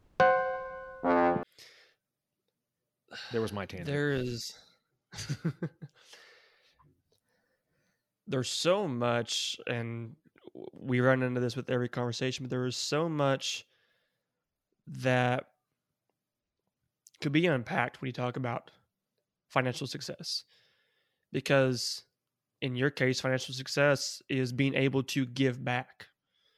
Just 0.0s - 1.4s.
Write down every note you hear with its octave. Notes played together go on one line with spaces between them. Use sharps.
C5 F#5
F2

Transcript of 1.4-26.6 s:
There was my tangent. There is. There's so much, and we run into this with every conversation, but there is so much that could be unpacked when you talk about financial success. Because in your case, financial success is being able to give back.